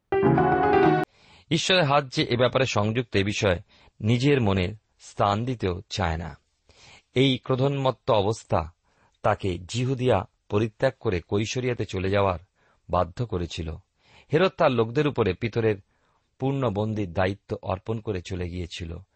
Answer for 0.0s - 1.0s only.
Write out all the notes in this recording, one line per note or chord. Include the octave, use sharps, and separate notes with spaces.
G4
D#2 C#3 E3
F#4
F#4
G#4
G4
D#3 F#4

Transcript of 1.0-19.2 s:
ঈশ্বরের হাত যে এ ব্যাপারে সংযুক্ত এ বিষয়ে নিজের মনে স্থান দিতেও চায় না। এই ক্রোধন্মত্ত অবস্থা তাকে জিহুদিয়া পরিত্যাগ করে কৈশরিয়াতে চলে যাওয়ার বাধ্য করেছিল। হেরত তার লোকদের উপরে পিতরের পূর্ণবন্দির দায়িত্ব অর্পণ করে চলে গিয়েছিল